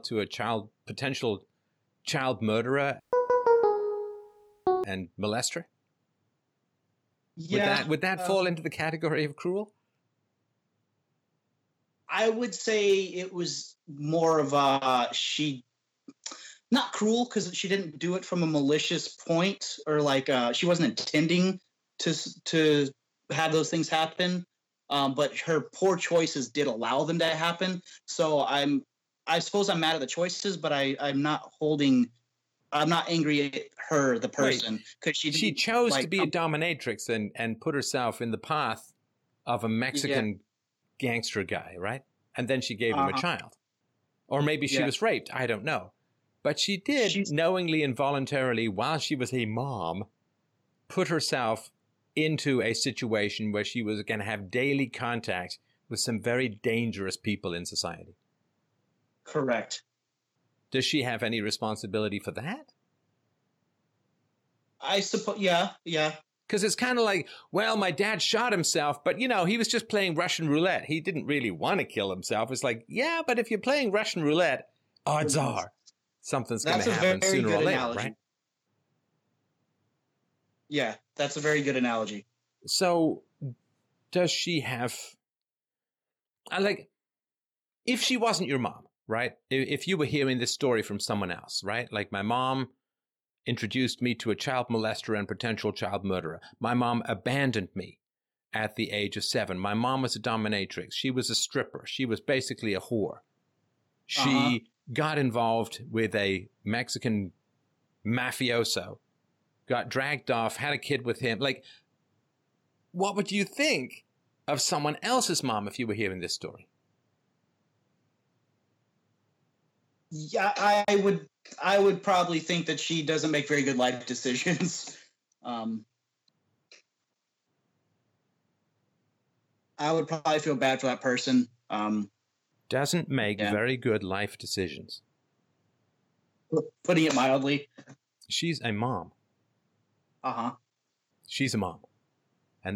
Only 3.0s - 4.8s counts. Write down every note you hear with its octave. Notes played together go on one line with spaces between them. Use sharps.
B4
B4
A#4
G#4
F#4